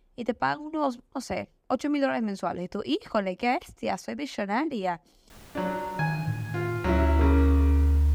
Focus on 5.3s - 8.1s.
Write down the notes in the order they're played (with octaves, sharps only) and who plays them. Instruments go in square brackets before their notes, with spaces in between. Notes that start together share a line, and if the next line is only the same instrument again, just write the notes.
[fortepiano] F#3 D4
[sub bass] D#3 [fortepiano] G#5
[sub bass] A2
[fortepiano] F4
[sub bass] D2 [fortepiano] F#3 C#4 E4
[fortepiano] C#3 A#3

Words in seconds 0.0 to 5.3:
y te pagan unos, no sé, 8 mil dólares mensuales. Y tú, híjole, qué bestia, soy visionaria.